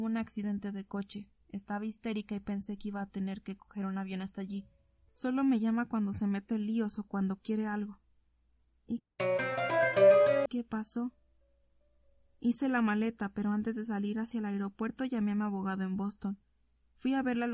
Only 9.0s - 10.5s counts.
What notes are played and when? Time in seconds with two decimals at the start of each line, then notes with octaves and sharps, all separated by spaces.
9.20 F#3
9.39 C4
9.58 F5
9.70 E4
9.83 C5
9.96 G3
10.11 G#4
10.26 C#4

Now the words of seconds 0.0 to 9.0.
un accidente de coche. Estaba histérica y pensé que iba a tener que coger un avión hasta allí. Solo me llama cuando se mete líos o cuando quiere algo. ¿Y